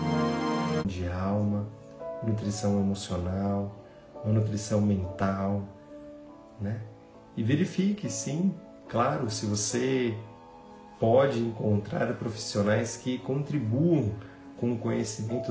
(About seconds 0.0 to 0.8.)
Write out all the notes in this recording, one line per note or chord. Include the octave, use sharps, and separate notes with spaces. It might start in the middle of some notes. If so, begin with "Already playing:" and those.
Already playing: F2 D#3 A#3 C6